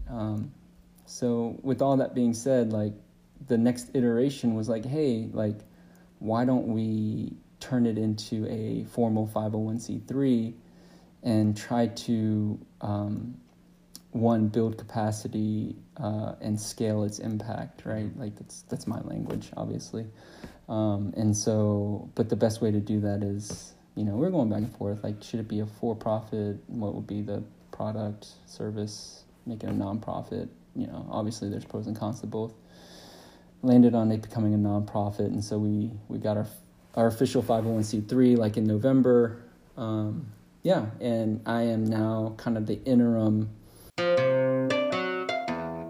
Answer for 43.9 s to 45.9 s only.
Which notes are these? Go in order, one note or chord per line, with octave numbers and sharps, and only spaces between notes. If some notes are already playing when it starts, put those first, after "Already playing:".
F3
C3
D4
F#3
F5
E2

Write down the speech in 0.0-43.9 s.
Um, so, with all that being said, like the next iteration was like, hey, like, why don't we turn it into a formal 501c3 and try to um, one build capacity uh, and scale its impact right? Like that's that's my language obviously. Um, and so but the best way to do that is you know we're going back and forth. Like should it be a for-profit? What would be the product service? Make it a non-profit? You know obviously there's pros and cons to both. Landed on it becoming a non-profit and so we we got our our official 501c3 like in November. Um, yeah, and I am now kind of the interim